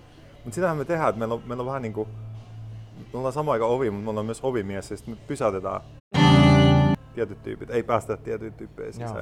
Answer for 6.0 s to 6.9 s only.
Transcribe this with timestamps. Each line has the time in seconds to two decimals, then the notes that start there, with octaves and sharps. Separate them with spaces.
6.14 E2 C#3 G3 D4 F#6